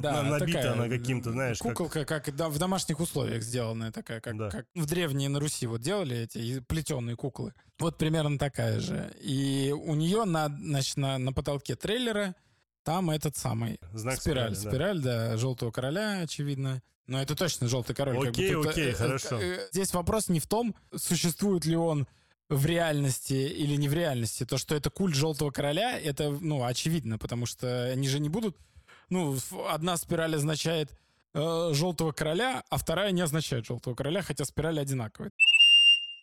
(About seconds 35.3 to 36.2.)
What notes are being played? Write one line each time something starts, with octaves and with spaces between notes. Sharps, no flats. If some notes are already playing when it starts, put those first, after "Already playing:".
E7
F7
E7
F7